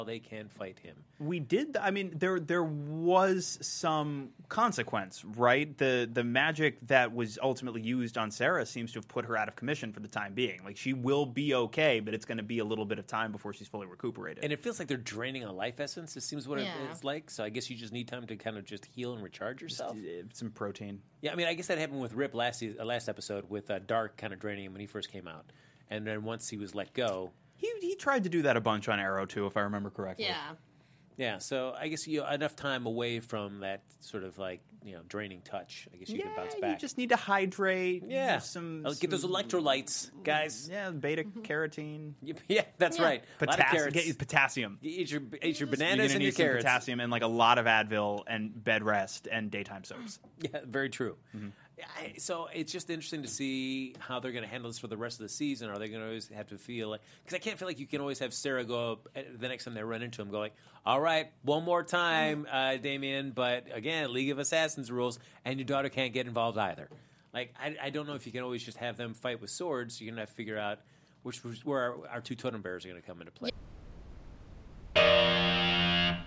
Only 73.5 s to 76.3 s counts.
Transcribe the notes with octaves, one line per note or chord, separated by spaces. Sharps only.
F2 A#4 D5 D#5